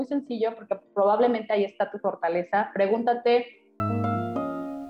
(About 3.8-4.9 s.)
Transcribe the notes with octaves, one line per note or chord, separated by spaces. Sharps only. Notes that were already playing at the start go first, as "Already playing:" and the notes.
Already playing: G#2 E5
A#3
F5
F3
C#4 D#5